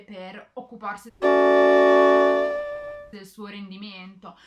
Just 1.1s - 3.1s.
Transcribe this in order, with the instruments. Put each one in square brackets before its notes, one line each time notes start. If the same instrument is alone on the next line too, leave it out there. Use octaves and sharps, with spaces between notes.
[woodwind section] A3 C#4 F#4 [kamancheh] D5